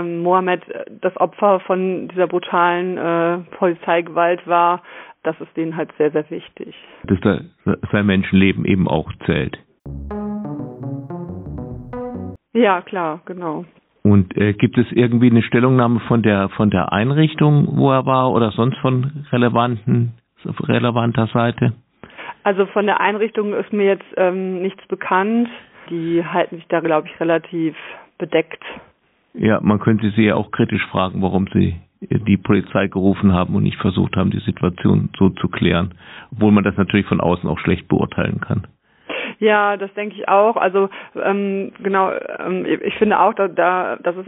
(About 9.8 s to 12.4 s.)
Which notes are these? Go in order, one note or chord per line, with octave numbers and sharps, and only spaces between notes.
C#2
G#3
D3
B2
C#3
F3
F#2
D2
B2
D#1
B3
F#2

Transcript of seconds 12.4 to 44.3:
Ja, klar, genau. Und äh, gibt es irgendwie eine Stellungnahme von der von der Einrichtung, wo er war, oder sonst von relevanten relevanter Seite? Also von der Einrichtung ist mir jetzt ähm, nichts bekannt. Die halten sich da, glaube ich, relativ bedeckt. Ja, man könnte sie ja auch kritisch fragen, warum sie die Polizei gerufen haben und nicht versucht haben, die Situation so zu klären, obwohl man das natürlich von außen auch schlecht beurteilen kann. Ja, das denke ich auch. Also ähm, genau, ähm, ich finde auch, da, da, das ist